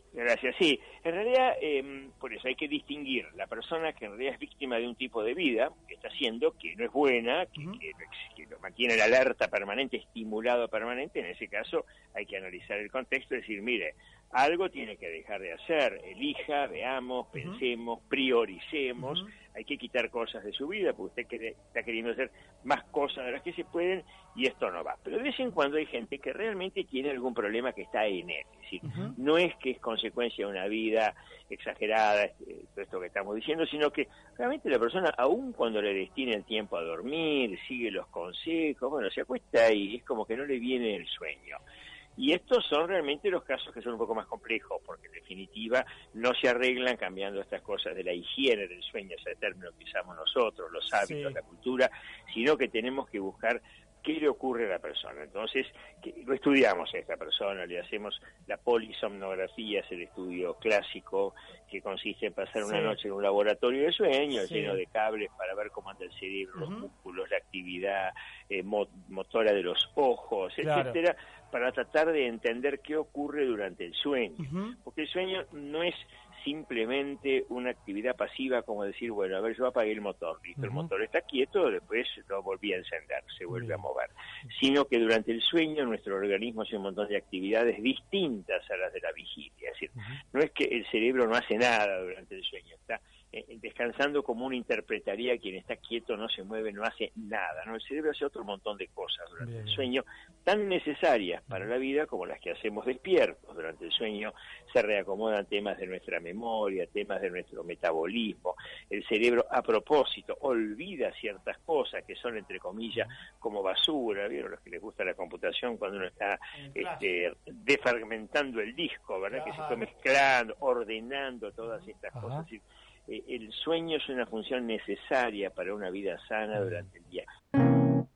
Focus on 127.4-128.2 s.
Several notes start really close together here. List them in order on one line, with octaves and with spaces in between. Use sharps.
C#4 C3 A#3 E3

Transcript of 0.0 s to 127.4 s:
Gracias, sí. En realidad, eh, por eso hay que distinguir la persona que en realidad es víctima de un tipo de vida que está haciendo, que no es buena, que, Ujú. que lo ex- que lo mantiene en alerta permanente, estimulado permanente. En ese caso, hay que analizar el contexto y decir, mire, algo tiene que dejar de hacer. Elija, veamos, pensemos, prioricemos. Hay que quitar cosas de su vida, porque usted quiere- está queriendo hacer más cosas de las que se pueden y esto no va. Pero de vez en cuando hay gente que realmente tiene algún problema que está en él. Es decir, no es que es consecuencia de una vida exagerada, este, todo esto que estamos diciendo, sino que realmente la persona, aun cuando le destina el tiempo a dormir, sigue los consejos, bueno, se acuesta y es como que no le viene el sueño. Y estos son realmente los casos que son un poco más complejos, porque en definitiva no se arreglan cambiando estas cosas de la higiene del sueño, ese término que usamos nosotros, los hábitos, Sí. la cultura, sino que tenemos que buscar qué le ocurre a la persona. Entonces, que lo estudiamos a esta persona, le hacemos la polisomnografía, es el estudio clásico que consiste en pasar una noche en un laboratorio de sueño Sí. lleno de cables para ver cómo anda el cerebro, los músculos, la actividad eh, mo- motora de los ojos, Claro. etcétera, para tratar de entender qué ocurre durante el sueño. Porque el sueño no es simplemente una actividad pasiva como decir, bueno, a ver, yo apagué el motor, listo, el motor está quieto, después lo volví a encender, se vuelve a mover. Sino que durante el sueño nuestro organismo hace un montón de actividades distintas a las de la vigilia. Es decir, no es que el cerebro no hace nada durante el sueño, está eh, descansando como uno interpretaría quien está quieto, no se mueve, no hace nada. No, el cerebro hace otro montón de cosas durante Bien, el sueño, tan necesarias para la vida como las que hacemos despiertos. Durante el sueño se reacomodan temas de nuestra memoria, temas de nuestro metabolismo. El cerebro, a propósito, olvida ciertas cosas que son, entre comillas, como basura. ¿Vieron los que les gusta la computación cuando uno está este, defragmentando el disco, ¿verdad? Que se fue mezclando, ordenando todas estas Ajá. cosas. Eh, el sueño es una función necesaria para una vida sana durante el día.